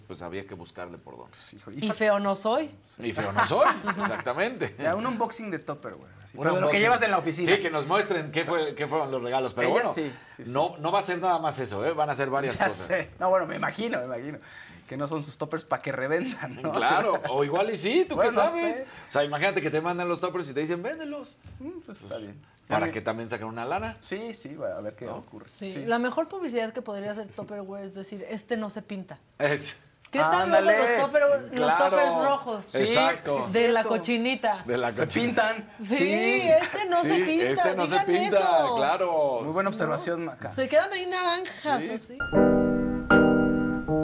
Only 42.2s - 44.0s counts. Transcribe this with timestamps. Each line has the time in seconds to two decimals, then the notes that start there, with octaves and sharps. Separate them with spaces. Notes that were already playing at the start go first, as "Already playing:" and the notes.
Already playing: F6
42.32 D#3 G3 B3
43.10 D#3 G3 B3 F6
43.88 D#3